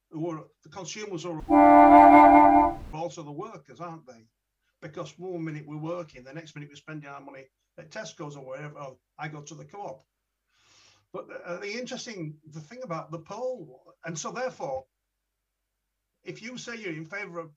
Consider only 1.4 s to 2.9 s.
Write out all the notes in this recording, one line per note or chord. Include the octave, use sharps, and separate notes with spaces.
D4 E4 F5 G5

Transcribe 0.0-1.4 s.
who are the consumers are